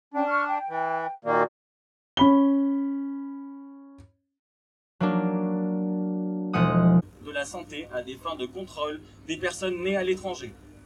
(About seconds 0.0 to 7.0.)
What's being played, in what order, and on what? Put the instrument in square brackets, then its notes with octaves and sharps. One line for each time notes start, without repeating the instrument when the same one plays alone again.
[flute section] C#4 G5 [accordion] D4
[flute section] C#6 F6
G5
[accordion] E3
[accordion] A#2 D#3 A#3 [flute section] F#4 D5
[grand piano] C#4 B5 G7
[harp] F#3 A#3 D4
E1 F3 G#3 F#5 D#6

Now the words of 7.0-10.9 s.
de, la santé à des fins de contrôle des personnes nées à l'étranger.